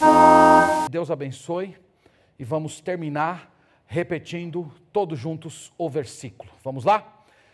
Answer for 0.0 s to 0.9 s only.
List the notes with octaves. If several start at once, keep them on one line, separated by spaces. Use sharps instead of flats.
F2 D#4